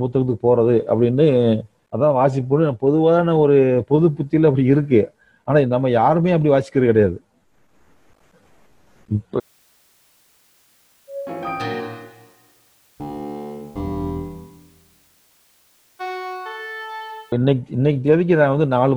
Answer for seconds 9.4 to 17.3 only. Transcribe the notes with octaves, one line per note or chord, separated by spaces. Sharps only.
C#5
E3 F3 C#4 F5
G5 D#6 D7
A#2 F#3 D4
D2 D3
E1 E2 G2
F#4
A4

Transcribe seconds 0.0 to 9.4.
புத்தகத்துக்கு போறது அப்படின்னு அதான் வாசிப்புன்னு பொதுவான ஒரு பொது புத்தியில் அப்படி இருக்கு. ஆனா நம்ம யாருமே அப்படி வாசிக்கிறது கிடையாது. இப்போ